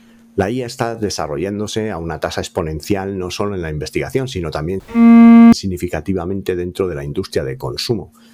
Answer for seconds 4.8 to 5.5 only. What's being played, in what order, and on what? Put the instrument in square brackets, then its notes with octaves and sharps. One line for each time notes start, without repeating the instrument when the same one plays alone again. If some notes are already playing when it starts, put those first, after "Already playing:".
[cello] A#3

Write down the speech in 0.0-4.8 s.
La IA está desarrollándose a una tasa exponencial no solo en la investigación, sino también